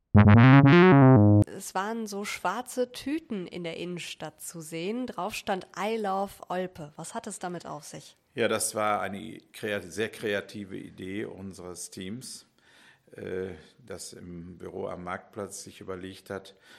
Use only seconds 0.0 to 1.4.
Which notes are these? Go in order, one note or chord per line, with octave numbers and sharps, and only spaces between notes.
G#2
G#2
A#2
C3
C#3
C#3
F3
F#3
C#3
C3
G#2